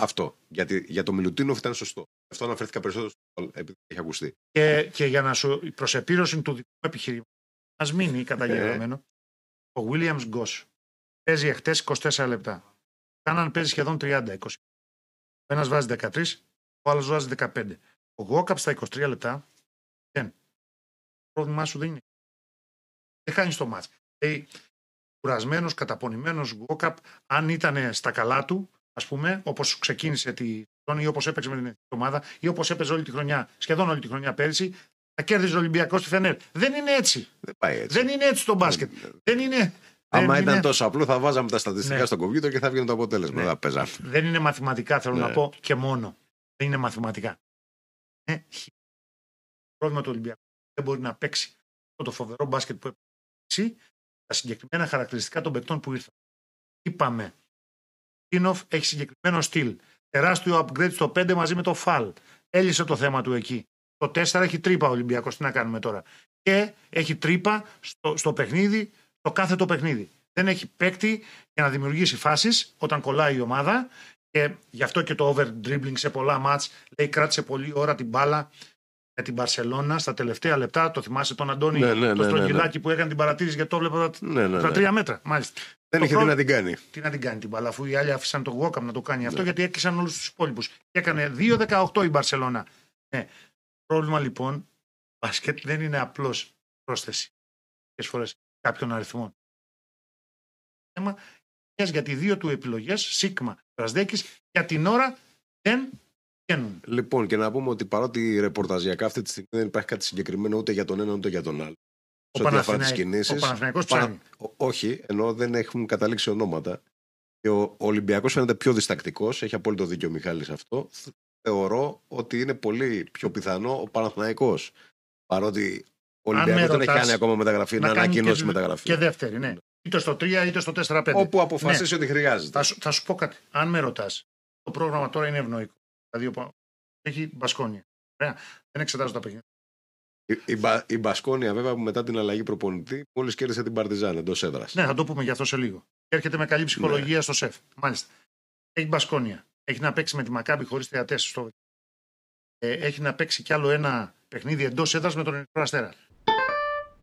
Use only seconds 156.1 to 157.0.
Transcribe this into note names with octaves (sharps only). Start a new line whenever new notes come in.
A4
C5
D5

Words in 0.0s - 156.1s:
Αυτό. Γιατί για το Μιλουτίνοφ ήταν σωστό. Αυτό αναφέρθηκα περισσότερο στο Φαλ, επειδή έχει ακουστεί. Και, και για να σου προς επίρρωση του δικού μου επιχειρήματο, ας μείνει καταγεγραμμένο. ο Williams Γκος παίζει εχθές 24 λεπτά. Κάναν παίζει σχεδόν 30-20. Ο ένας βάζει 13, ο άλλος βάζει 15. Ο Γόκαπ στα 23 λεπτά δεν. Το πρόβλημά σου δεν είναι. Δεν χάνεις το μάτς. Δηλαδή, κουρασμένος, καταπονημένος Γκόκαπ, αν ήταν στα καλά του, ας πούμε, όπως ξεκίνησε τη χρονιά ή όπως έπαιξε με την ομάδα ή όπως έπαιζε όλη τη χρονιά, σχεδόν όλη τη χρονιά πέρυσι, θα κέρδιζε ο Ολυμπιακός στη Φενέρ. Δεν είναι έτσι. Δεν, πάει έτσι. δεν είναι έτσι το μπάσκετ. Δεν, δεν είναι. Άμα ήταν τόσο απλό, θα βάζαμε τα στατιστικά ναι. στο κομπιούτερ και θα βγαίνει το αποτέλεσμα. Ναι. Δεν, δεν είναι μαθηματικά, θέλω να ναι. πω και μόνο. Δεν είναι μαθηματικά. Ε, πρόβλημα του Ολυμπιακού δεν μπορεί να παίξει αυτό το φοβερό μπάσκετ που έπαιξε τα συγκεκριμένα χαρακτηριστικά των παικτών που ήρθαν. Είπαμε, Τίνοφ έχει συγκεκριμένο στυλ. Τεράστιο upgrade στο 5 μαζί με το Φαλ. Έλυσε το θέμα του εκεί. Το 4 έχει τρύπα ο Ολυμπιακός. Τι να κάνουμε τώρα. Και έχει τρύπα στο, στο παιχνίδι, το κάθε το παιχνίδι. Δεν έχει παίκτη για να δημιουργήσει φάσεις όταν κολλάει η ομάδα. Και γι' αυτό και το over dribbling σε πολλά μάτς λέει κράτησε πολλή ώρα την μπάλα με την Παρσελώνα στα τελευταία λεπτά. Το θυμάσαι τον Αντώνη, ναι, ναι, το ναι, στρογγυλάκι που έκανε την παρατήρηση γιατί το έβλεπε τα τρία μέτρα. Μάλιστα. Δεν είχε τι να την κάνει. Τι να την κάνει την μπάλα, αφού οι άλλοι άφησαν τον Γόκαμ να το κάνει αυτό γιατί έκλεισαν όλους τους υπόλοιπους. Και έκανε 2-18 η Μπαρσελόνα. Ναι. Πρόβλημα λοιπόν, μπασκετ δεν είναι απλώς πρόσθεση. Πολλέ φορές κάποιων αριθμών. Θέμα γιατί δύο του επιλογές, Σίγμα Βρασδέκη, για την ώρα δεν Λοιπόν, και να πούμε ότι παρότι ρεπορταζιακά αυτή τη στιγμή δεν υπάρχει κάτι συγκεκριμένο ούτε για τον ένα ούτε για τον άλλο. Ο, Παναθηναϊκός, ο Παναθηναϊκός ψάχνει. όχι, ενώ δεν έχουν καταλήξει ονόματα. Και ο Ολυμπιακός φαίνεται πιο διστακτικός. Έχει απόλυτο δίκιο ο Μιχάλης αυτό. Θεωρώ ότι είναι πολύ πιο πιθανό ο Παναθηναϊκός. Παρότι ο Ολυμπιακός δεν έχει κάνει ακόμα μεταγραφή, να, να ανακοινώσει μεταγραφή. Και δεύτερη, ναι. είτε στο 3 είτε στο 4-5. Όπου αποφασίσει ναι. ότι χρειάζεται. Θα, θα, σου πω κάτι. Αν με ρωτάς, το πρόγραμμα τώρα είναι ευνοϊκό. Δηλαδή έχει μπασκόνια. Δεν εξετάζω τα παιχνίδια. Η, η, η Μπασκόνια, βέβαια, που μετά την αλλαγή προπονητή, μόλις κέρδισε την Παρτιζάν εντός έδρας. Ναι, θα το πούμε γι' αυτό σε λίγο. Και έρχεται με καλή ψυχολογία ναι. στο σεφ. Μάλιστα. Έχει Μπασκόνια. Έχει να παίξει με τη Μακάμπη χωρίς θεατές στο. Ε, έχει να παίξει κι άλλο ένα παιχνίδι εντός έδρας με τον Ερυθρό Αστέρα.